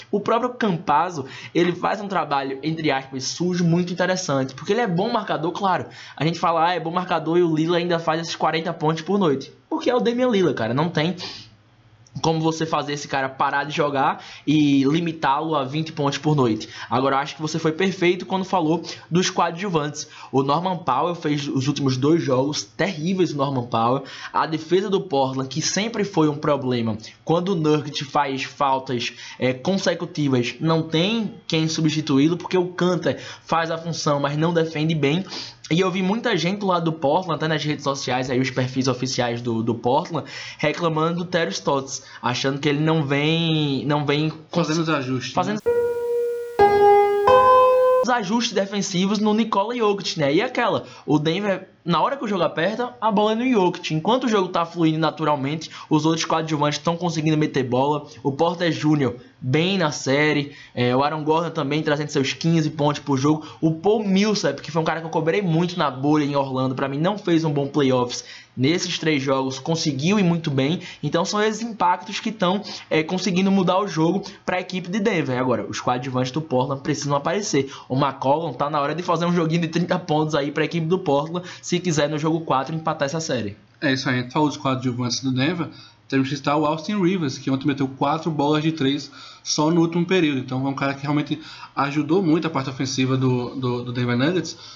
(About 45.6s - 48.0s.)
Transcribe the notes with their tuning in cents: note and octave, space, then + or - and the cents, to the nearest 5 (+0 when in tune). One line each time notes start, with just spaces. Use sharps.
A#4 +35
G#4 -35
C5 -45